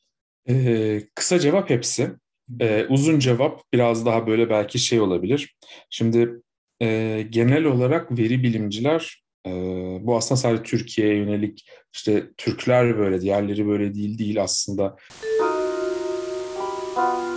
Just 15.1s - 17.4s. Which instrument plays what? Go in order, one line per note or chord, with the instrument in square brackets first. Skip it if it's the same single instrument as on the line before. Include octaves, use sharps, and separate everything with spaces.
[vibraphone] A4
[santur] D#4 F4 A#4 [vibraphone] F#4 D#5
[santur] G4 B5
B3 F4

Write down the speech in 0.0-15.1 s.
Ee, kısa cevap hepsi. Ee, uzun cevap biraz daha böyle belki şey olabilir. Şimdi e, genel olarak veri bilimciler E, bu aslında sadece Türkiye'ye yönelik işte Türkler böyle, diğerleri böyle değil değil aslında.